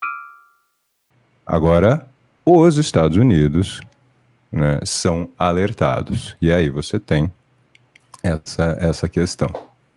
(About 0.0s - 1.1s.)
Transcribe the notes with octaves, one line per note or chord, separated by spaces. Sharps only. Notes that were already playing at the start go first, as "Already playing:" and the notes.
D6 E6 F6 D7 D#7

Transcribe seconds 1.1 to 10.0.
Agora, os Estados Unidos né, são alertados. E aí você tem essa, essa questão.